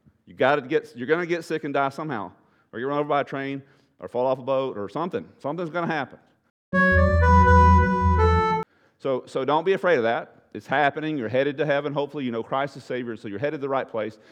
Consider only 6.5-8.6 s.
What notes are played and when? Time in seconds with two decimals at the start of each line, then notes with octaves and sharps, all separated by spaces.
6.73 F#3 C#5
6.91 E2
6.97 D5
7.09 E2
7.21 B4
7.28 F#3
7.45 E2 B4
7.64 F#3
7.82 F#3 B4
8.01 E2
8.18 F3 A4
8.36 F3